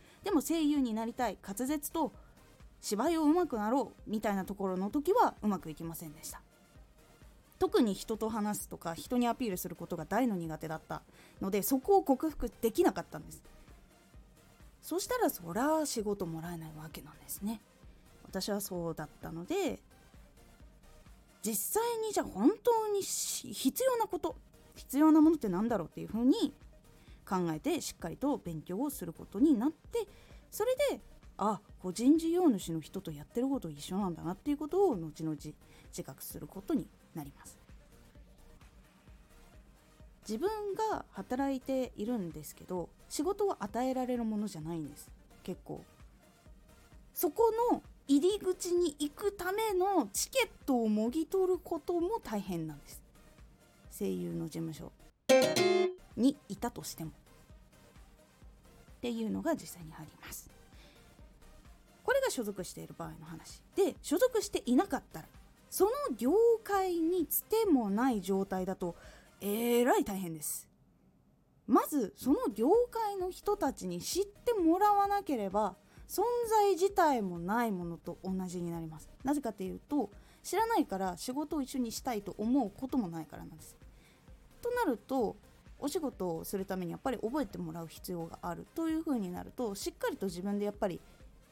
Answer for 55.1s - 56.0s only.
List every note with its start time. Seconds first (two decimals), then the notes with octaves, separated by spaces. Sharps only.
55.29 C4 C5 F#5 G5
55.42 F#2 D#3 D#4
55.56 G#3 F4 F#4